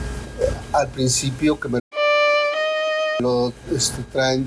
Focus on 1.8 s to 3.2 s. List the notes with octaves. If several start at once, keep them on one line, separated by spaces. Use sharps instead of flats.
D5
D#5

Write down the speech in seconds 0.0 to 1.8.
eh, al principio que me